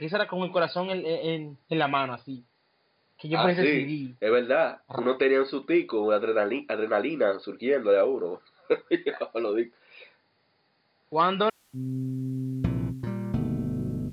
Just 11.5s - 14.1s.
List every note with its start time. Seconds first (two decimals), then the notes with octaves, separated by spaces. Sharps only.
11.74 C3
12.64 A#1 A#2 E3
13.03 A#2 G3
13.33 G1 D#2 B2 A3
13.71 B1